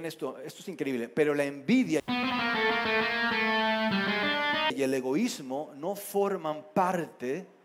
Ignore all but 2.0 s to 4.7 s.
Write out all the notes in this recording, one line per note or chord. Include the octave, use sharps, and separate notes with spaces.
B3
C4
B3
A#3
A3
A#3
A3
A#3
A3
G3
G#3
D4
D#4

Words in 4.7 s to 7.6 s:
y el egoísmo no forman parte